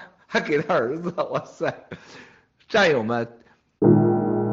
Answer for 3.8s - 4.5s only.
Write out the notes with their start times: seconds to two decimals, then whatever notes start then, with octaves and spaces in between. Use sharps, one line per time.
3.82 A#1 G#2 D#3 G#3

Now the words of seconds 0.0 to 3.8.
还给他儿子，哇塞！战友们。